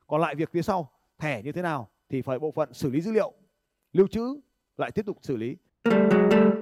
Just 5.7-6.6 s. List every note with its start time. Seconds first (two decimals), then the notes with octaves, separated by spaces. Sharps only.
5.86 A#3
5.90 G3 A3
6.11 F#3 G#3
6.31 G3 A3